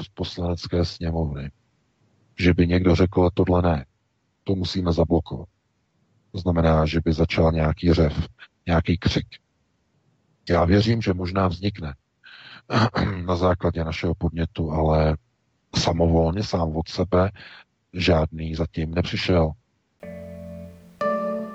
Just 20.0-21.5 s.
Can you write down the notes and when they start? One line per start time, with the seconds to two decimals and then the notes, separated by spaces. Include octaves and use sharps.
20.03 F2 A3 D5
21.01 F#3 G#3 A3 D5